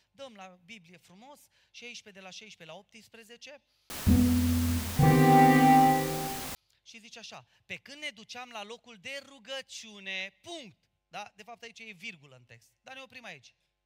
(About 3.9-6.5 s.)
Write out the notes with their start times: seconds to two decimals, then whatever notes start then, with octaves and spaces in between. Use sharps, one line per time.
4.06 F2 G#3 B3
4.99 D3 D#3 B3 C4 G4